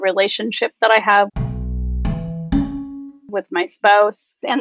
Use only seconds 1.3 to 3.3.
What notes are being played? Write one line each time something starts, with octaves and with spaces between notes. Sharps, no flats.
B1
E3
C#4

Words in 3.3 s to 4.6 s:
with my spouse and